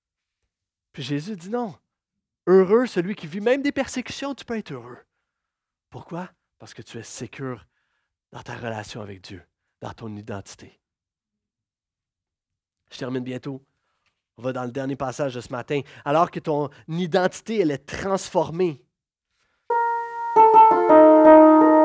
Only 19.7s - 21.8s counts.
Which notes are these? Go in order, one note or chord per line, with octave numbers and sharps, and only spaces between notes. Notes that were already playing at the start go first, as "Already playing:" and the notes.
Already playing: A#4
A4
A4
F4
D#4
D#4
A#4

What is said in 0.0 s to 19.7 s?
Puis Jésus dit non. Heureux celui qui vit même des persécutions, tu peux être heureux. Pourquoi? Parce que tu es sécure dans ta relation avec Dieu, dans ton identité. Je termine bientôt. On va dans le dernier passage de ce matin. Alors que ton identité, elle est transformée,